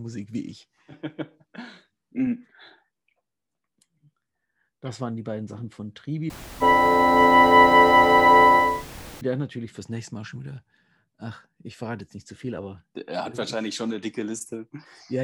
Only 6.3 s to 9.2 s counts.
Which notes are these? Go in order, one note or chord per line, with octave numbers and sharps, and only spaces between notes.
F2 D3 C4 B5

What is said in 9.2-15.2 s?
der natürlich fürs nächste Mal schon wieder Ach, ich verrate jetzt nicht zu viel, aber. Er hat wahrscheinlich schon eine dicke Liste. Ja,